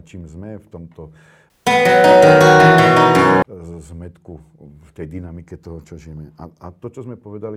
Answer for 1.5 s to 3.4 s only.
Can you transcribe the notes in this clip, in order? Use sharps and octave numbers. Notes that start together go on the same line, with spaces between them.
B3
F#3
D#4
D#3
F#4
E3
B2
D#4
F#2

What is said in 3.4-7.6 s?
zmetku, v tej dynamike toho, čo žijeme. A, a to, čo sme povedali,